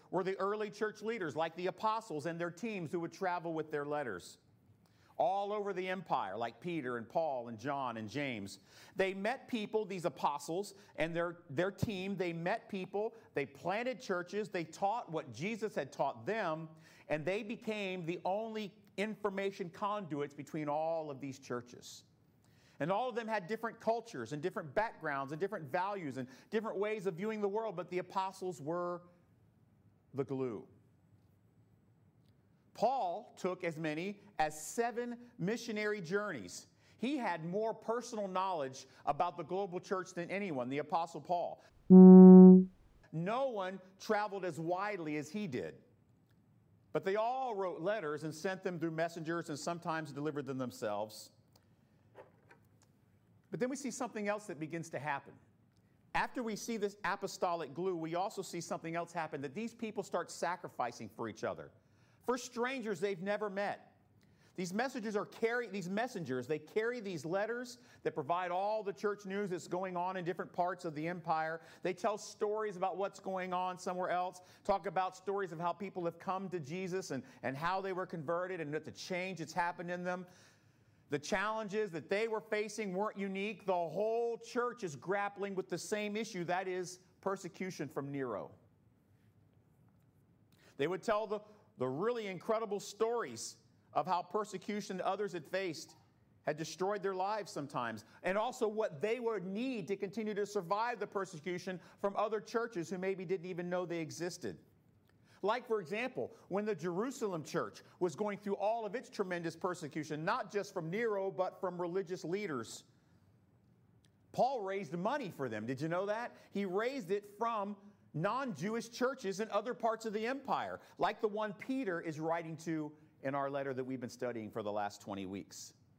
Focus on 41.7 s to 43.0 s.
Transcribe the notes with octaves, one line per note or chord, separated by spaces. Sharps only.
F#3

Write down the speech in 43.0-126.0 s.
No one traveled as widely as he did. But they all wrote letters and sent them through messengers and sometimes delivered them themselves. But then we see something else that begins to happen. After we see this apostolic glue, we also see something else happen that these people start sacrificing for each other, for strangers they've never met. These messengers are carry these messengers, they carry these letters that provide all the church news that's going on in different parts of the empire. They tell stories about what's going on somewhere else, talk about stories of how people have come to Jesus and, and how they were converted and the change that's happened in them. The challenges that they were facing weren't unique. The whole church is grappling with the same issue that is, persecution from Nero. They would tell the, the really incredible stories of how persecution others had faced had destroyed their lives sometimes, and also what they would need to continue to survive the persecution from other churches who maybe didn't even know they existed. Like, for example, when the Jerusalem church was going through all of its tremendous persecution, not just from Nero, but from religious leaders. Paul raised money for them. Did you know that? He raised it from non Jewish churches in other parts of the empire, like the one Peter is writing to in our letter that we've been studying for the last 20 weeks.